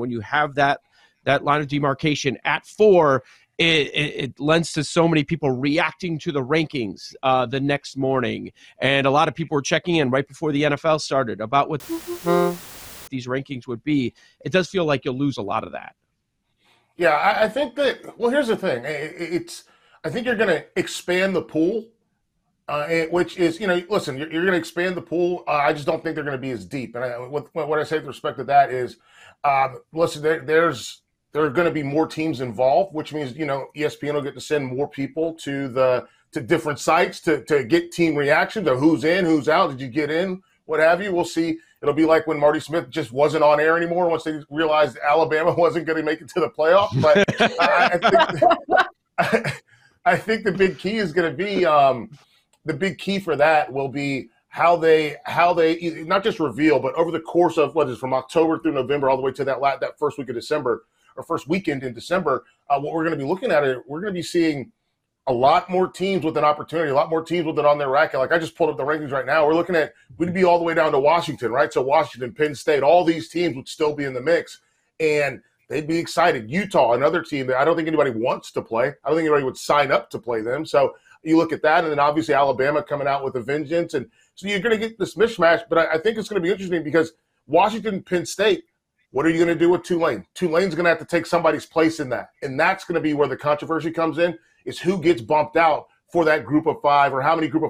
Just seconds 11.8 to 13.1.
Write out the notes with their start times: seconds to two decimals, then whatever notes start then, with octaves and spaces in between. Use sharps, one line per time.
11.89 E4
12.07 F4
12.25 F3 G4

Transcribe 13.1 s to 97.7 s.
these rankings would be. It does feel like you'll lose a lot of that. Yeah, I, I think that, well, here's the thing it, it's, I think you're going to expand the pool. Uh, which is, you know, listen, you're, you're going to expand the pool. Uh, I just don't think they're going to be as deep. And I, what, what I say with respect to that is, um, listen, there, there's there are going to be more teams involved, which means you know ESPN will get to send more people to the to different sites to to get team reaction to who's in, who's out. Did you get in? What have you? We'll see. It'll be like when Marty Smith just wasn't on air anymore once they realized Alabama wasn't going to make it to the playoff. But I, think, I, think the big key is going to be um, the big key for that will be how they how they not just reveal, but over the course of what is from October through November all the way to that that first week of December or first weekend in December, uh, what we're going to be looking at, it, we're going to be seeing a lot more teams with an opportunity, a lot more teams with it on their racket. Like I just pulled up the rankings right now. We're looking at we'd be all the way down to Washington, right? So Washington, Penn State, all these teams would still be in the mix, and they'd be excited. Utah, another team that I don't think anybody wants to play. I don't think anybody would sign up to play them. So you look at that, and then obviously Alabama coming out with a vengeance, and so you're going to get this mishmash. But I, I think it's going to be interesting because Washington, Penn State what are you going to do with Tulane? Tulane's going to have to take somebody's place in that. And that's going to be where the controversy comes in is who gets bumped out for that group of five or how many group of